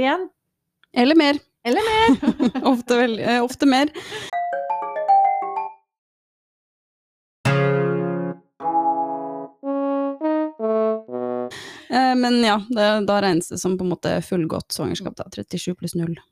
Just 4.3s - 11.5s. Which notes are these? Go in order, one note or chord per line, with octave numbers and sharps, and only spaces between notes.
F5
C#5
A5
G#4
D#5
G5
F#5
G4
A5
C#3 F3
C#3 E3
C#4
D#4
A3
B2